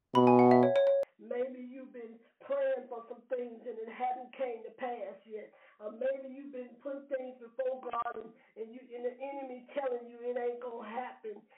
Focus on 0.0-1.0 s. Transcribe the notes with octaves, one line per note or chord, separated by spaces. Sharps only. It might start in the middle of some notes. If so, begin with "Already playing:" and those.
B2 B5
G#5
F#5
E5
C#5
C#5
C#5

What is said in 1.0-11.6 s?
Maybe you've been praying for some things and it hadn't came to pass yet. Or maybe you've been putting things before God and, and you and the enemy telling you it ain't gonna happen.